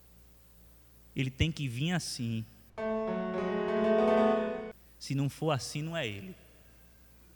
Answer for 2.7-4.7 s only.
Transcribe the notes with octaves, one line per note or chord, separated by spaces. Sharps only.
A3
F#3
F#3
G#3
A3
G#3
A3
B3
A3
B3